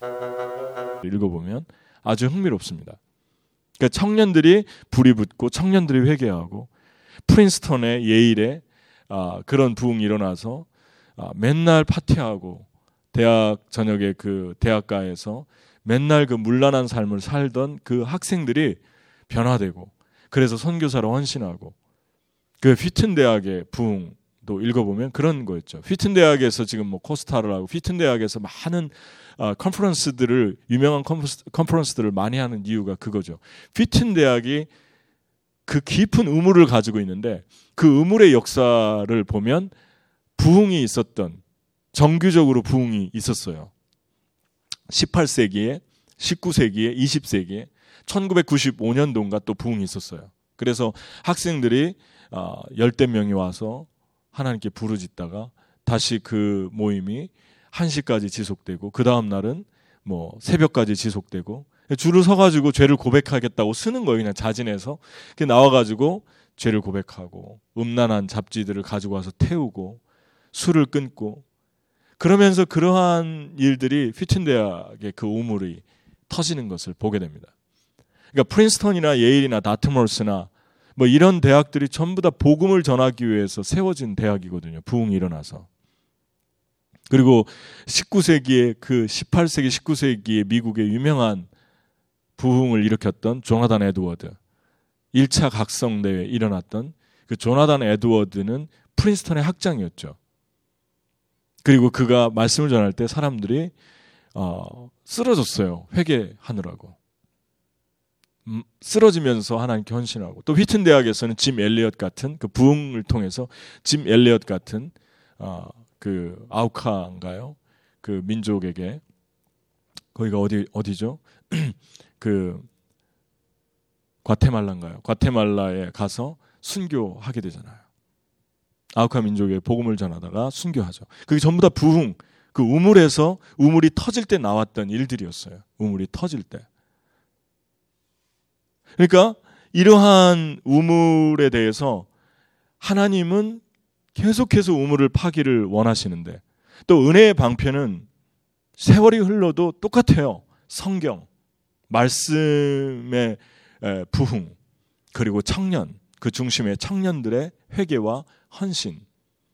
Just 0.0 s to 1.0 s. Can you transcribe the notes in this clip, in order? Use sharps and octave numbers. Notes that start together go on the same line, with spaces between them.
B2
B2
B2
C3
B2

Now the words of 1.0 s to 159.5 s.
읽어보면 아주 흥미롭습니다. 그러니까 청년들이 불이 붙고 청년들이 회개하고 프린스턴의 예일에 아, 그런 부흥이 일어나서 아, 맨날 파티하고 대학 저녁에 그 대학가에서 맨날 그 물란한 삶을 살던 그 학생들이 변화되고 그래서 선교사로 헌신하고 그 휘튼 대학의 부흥 도 읽어보면 그런 거였죠. 휘튼 대학에서 지금 뭐 코스타를 하고 휘튼 대학에서 많은 어, 컨퍼런스들을 유명한 컨퍼런스, 컨퍼런스들을 많이 하는 이유가 그거죠. 휘튼 대학이 그 깊은 우물을 가지고 있는데 그 우물의 역사를 보면 부흥이 있었던 정규적으로 부흥이 있었어요. 18세기에 19세기에 20세기에 1995년도인가 또 부흥이 있었어요. 그래서 학생들이 어, 열댓 명이 와서 하나님께 부르짖다가 다시 그 모임이 1시까지 지속되고 그 다음 날은 뭐 새벽까지 지속되고 줄을 서가지고 죄를 고백하겠다고 쓰는 거예요. 그냥 자진해서 나와가지고 죄를 고백하고 음란한 잡지들을 가지고 와서 태우고 술을 끊고 그러면서 그러한 일들이 휘튼 대학의 그 우물이 터지는 것을 보게 됩니다. 그러니까 프린스턴이나 예일이나 다트머스나 뭐 이런 대학들이 전부 다 복음을 전하기 위해서 세워진 대학이거든요. 부흥이 일어나서. 그리고 19세기에 그 18세기 19세기에 미국의 유명한 부흥을 일으켰던 조나단 에드워드 1차 각성 대회 일어났던 그 조나단 에드워드는 프린스턴의 학장이었죠. 그리고 그가 말씀을 전할 때 사람들이 어, 쓰러졌어요. 회개하느라고. 음, 쓰러지면서 하나님께 헌신하고 또 휘튼 대학에서는 짐 엘리엇 같은 그 부흥을 통해서 짐 엘리엇 같은 어, 그 아우카인가요? 그 민족에게 거기가 어디 어디죠? 그 과테말라인가요? 과테말라에 가서 순교하게 되잖아요. 아우카 민족의 복음을 전하다가 순교하죠. 그게 전부 다 부흥, 그 우물에서 우물이 터질 때 나왔던 일들이었어요. 우물이 터질 때. 그러니까 이러한 우물에 대해서 하나님은 계속해서 우물을 파기를 원하시는데 또 은혜의 방편은 세월이 흘러도 똑같아요. 성경, 말씀의 부흥, 그리고 청년, 그 중심의 청년들의 회개와 헌신,